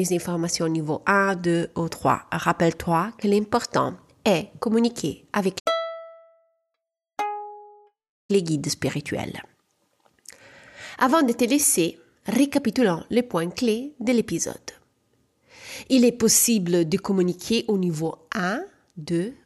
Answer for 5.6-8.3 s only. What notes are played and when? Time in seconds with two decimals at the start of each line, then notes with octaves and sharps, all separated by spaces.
5.67 E5
7.19 G#4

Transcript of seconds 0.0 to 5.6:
les informations au niveau 1, 2 ou 3. Rappelle-toi que l'important est communiquer avec